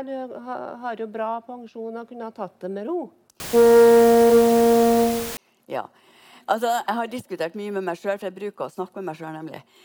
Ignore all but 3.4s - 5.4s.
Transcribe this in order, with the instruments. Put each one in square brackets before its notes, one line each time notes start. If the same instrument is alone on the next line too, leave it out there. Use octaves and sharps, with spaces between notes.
[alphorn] A#3
A#3